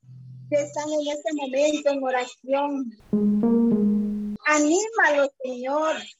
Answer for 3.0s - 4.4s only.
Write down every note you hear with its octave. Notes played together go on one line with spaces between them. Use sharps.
G#3
A#3
G#3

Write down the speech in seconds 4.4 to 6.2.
Anímalos, Señor.